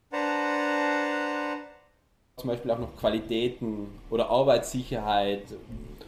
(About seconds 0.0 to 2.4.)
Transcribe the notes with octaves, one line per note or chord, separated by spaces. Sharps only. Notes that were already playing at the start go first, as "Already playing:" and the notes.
D4 B4 C5 F#5 A5 A#5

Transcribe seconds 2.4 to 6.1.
zum Beispiel auch noch Qualitäten oder Arbeitssicherheit,